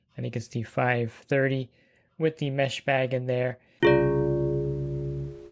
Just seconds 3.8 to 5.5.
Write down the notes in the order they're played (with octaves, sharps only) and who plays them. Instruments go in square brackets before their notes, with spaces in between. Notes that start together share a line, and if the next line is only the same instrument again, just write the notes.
[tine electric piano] C2 C#3 [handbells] F4 G#4 D5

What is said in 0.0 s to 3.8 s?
I think it's the 530 with the mesh bag in there.